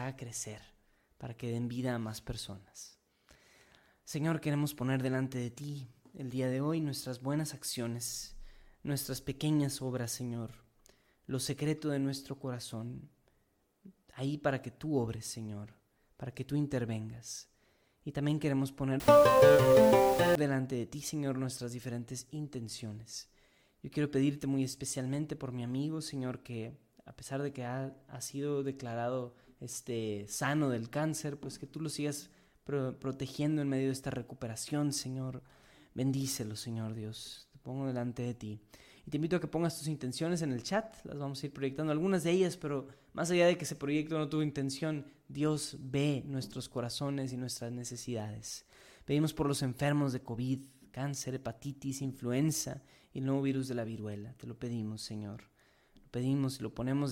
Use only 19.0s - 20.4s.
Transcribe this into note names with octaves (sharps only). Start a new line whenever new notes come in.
D4
C4
D3
C3
A3
G3
F3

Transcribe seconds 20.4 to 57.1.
delante de ti, Señor, nuestras diferentes intenciones. Yo quiero pedirte muy especialmente por mi amigo, Señor, que a pesar de que ha, sido declarado este, sano del cáncer, pues que tú lo sigas protegiendo en medio de esta recuperación, Señor. Bendícelo, Señor Dios. Te pongo delante de ti. Y te invito a que pongas tus intenciones en el chat, las vamos a ir proyectando algunas de ellas, pero más allá de que se proyecte o no tu intención, Dios ve nuestros corazones y nuestras necesidades. Pedimos por los enfermos de COVID, cáncer, hepatitis, influenza y el nuevo virus de la viruela. Te lo pedimos, Señor. Lo pedimos y lo ponemos